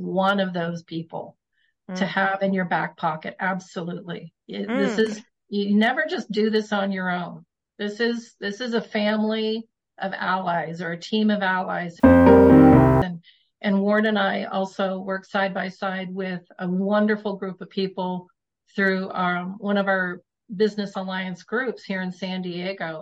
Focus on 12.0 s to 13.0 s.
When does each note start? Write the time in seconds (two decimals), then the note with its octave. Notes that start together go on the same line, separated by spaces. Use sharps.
12.03 F2 C5
12.26 G3 A#4
12.49 D#3 C4
12.72 C2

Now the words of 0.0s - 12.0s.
one of those people mm. to have in your back pocket. Absolutely. mm. This is, you never just do this on your own. This is, this is a family of allies or a team of allies.